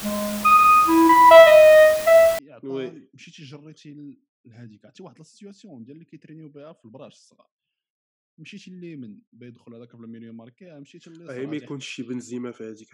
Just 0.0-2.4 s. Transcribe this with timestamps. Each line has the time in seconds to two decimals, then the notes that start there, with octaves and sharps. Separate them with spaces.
0.04 G#3
0.45 D#6
0.58 D#6
0.87 E4
1.09 B5
1.31 E5
1.46 D#5
2.07 E5